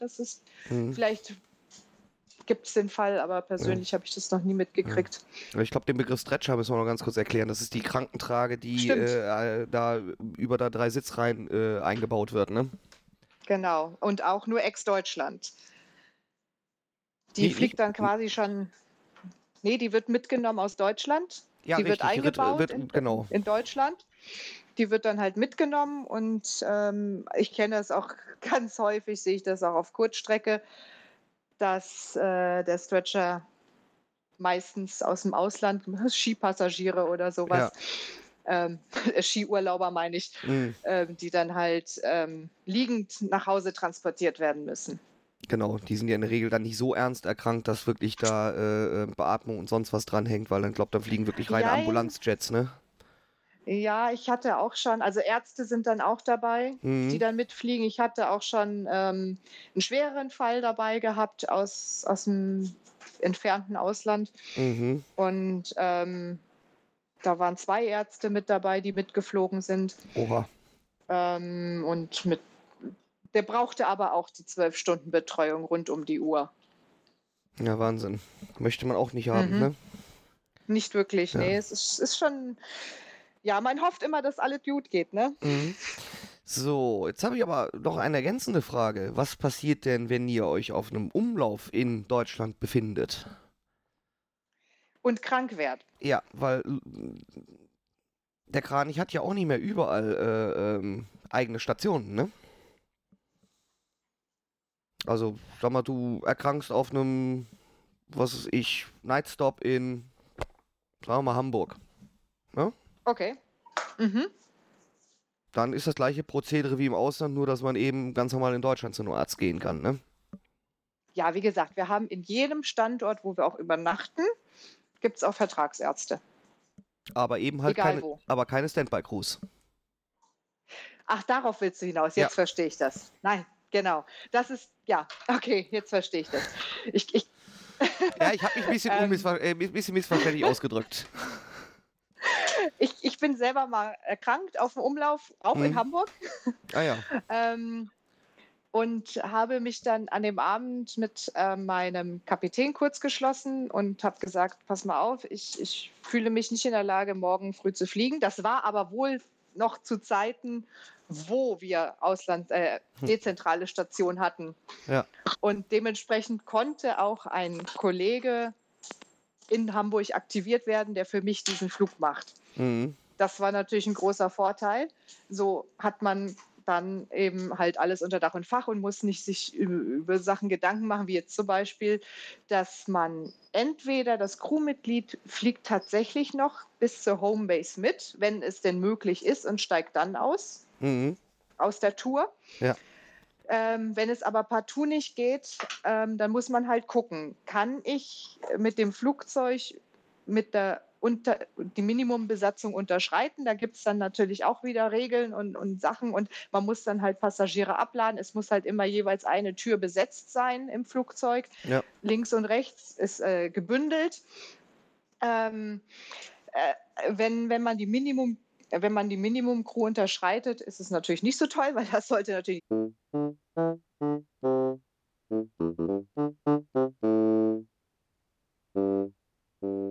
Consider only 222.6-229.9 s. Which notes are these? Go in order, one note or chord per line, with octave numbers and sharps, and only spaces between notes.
A2
D3
E3
D3
C3
A2
E2
E2
G2
D3
D3
C3
A2
G2
G2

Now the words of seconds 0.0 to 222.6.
Das ist Mhm. vielleicht gibt es den Fall, aber persönlich habe ich das noch nie mitgekriegt. Ich glaube, den Begriff Stretcher müssen wir noch ganz kurz erklären. Das ist die Krankentrage, die äh, da über da drei Sitzreihen äh, eingebaut wird, ne? Genau. Und auch nur Ex-Deutschland. Die Nicht- fliegt dann quasi schon. Nee, die wird mitgenommen aus Deutschland. Ja, die wird richtig, wird- eingebaut wird- in, genau. in Deutschland. Die wird dann halt mitgenommen und ähm, ich kenne das auch ganz häufig, sehe ich das auch auf Kurzstrecke, dass äh, der Stretcher meistens aus dem Ausland, Skipassagiere oder sowas, ähm, Skiurlauber meine ich, Mhm. ähm, die dann halt ähm, liegend nach Hause transportiert werden müssen. Genau, die sind ja in der Regel dann nicht so ernst erkrankt, dass wirklich da äh, äh, Beatmung und sonst was dranhängt, weil dann glaubt, da fliegen wirklich reine Jein. Ambulanzjets, ne? Ja, ich hatte auch schon, also Ärzte sind dann auch dabei, Mhm. die dann mitfliegen. Ich hatte auch schon ähm, einen schwereren Fall dabei gehabt aus, aus dem entfernten Ausland. Mhm. Und ähm, da waren zwei Ärzte mit dabei, die mitgeflogen sind. Oha. Ähm, und mit, der brauchte aber auch die zwölf Stunden Betreuung rund um die Uhr. Ja, Wahnsinn. Möchte man auch nicht haben, Mhm. ne? Nicht wirklich, Ja. nee. Es ist, ist schon, ja, man hofft immer, dass alles gut geht, ne? Mhm. So, jetzt habe ich aber noch eine ergänzende Frage. Was passiert denn, wenn ihr euch auf einem Umlauf in Deutschland befindet? Und krank werd. Ja, weil äh, der Kranich hat ja auch nicht mehr überall äh, ähm, eigene Stationen, ne? Also, sag mal, du erkrankst auf einem, was weiß ich, Nightstop in, sagen wir mal, Hamburg. Okay. Mhm. Dann ist das gleiche Prozedere wie im Ausland, nur dass man eben ganz normal in Deutschland zu einem Arzt gehen kann, ne? Ja, wie gesagt, wir haben in jedem Standort, wo wir auch übernachten, gibt es auch Vertragsärzte. Aber eben halt Egal keine, wo. aber keine Standby-Crews. Ach, darauf willst du hinaus. Jetzt Ja. verstehe ich das. Nein, genau. Das ist, ja, okay, jetzt verstehe ich das. Ich, ich, Ja, ich habe mich ein bisschen, Ähm. unmissver äh, bisschen missverständlich ausgedrückt. ich, ich bin selber mal erkrankt auf dem Umlauf, auch in Mhm. Hamburg. Ah ja. Ähm, und habe mich dann an dem Abend mit äh, meinem Kapitän kurz geschlossen und habe gesagt, pass mal auf, ich, ich fühle mich nicht in der Lage, morgen früh zu fliegen. Das war aber wohl noch zu Zeiten, wo wir Ausland, äh, dezentrale Station hatten. Ja. Und dementsprechend konnte auch ein Kollege in Hamburg aktiviert werden, der für mich diesen Flug macht. Mhm. Das war natürlich ein großer Vorteil. So hat man dann eben halt alles unter Dach und Fach und muss nicht sich über, Sachen Gedanken machen, wie jetzt zum Beispiel, dass man entweder das Crewmitglied fliegt tatsächlich noch bis zur Homebase mit, wenn es denn möglich ist und steigt dann aus Mhm. aus der Tour. Ja. Ähm, wenn es aber partout nicht geht, ähm, dann muss man halt gucken, kann ich mit dem Flugzeug mit der unter, die Minimumbesatzung unterschreiten. Da gibt es dann natürlich auch wieder Regeln und, und Sachen und man muss dann halt Passagiere abladen. Es muss halt immer jeweils eine Tür besetzt sein im Flugzeug. Ja. Links und rechts ist äh, gebündelt. Ähm, äh, wenn, wenn man die Minimum wenn man die Minimum-Crew unterschreitet, ist es natürlich nicht so toll, weil das sollte natürlich